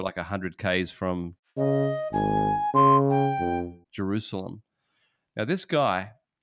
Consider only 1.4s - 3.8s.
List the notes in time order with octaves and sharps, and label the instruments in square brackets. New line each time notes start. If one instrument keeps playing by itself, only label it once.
[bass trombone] C#3 [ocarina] D#5
[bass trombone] G#1 [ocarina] G#5
[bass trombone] C#3 [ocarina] C6
[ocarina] G5
[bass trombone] F2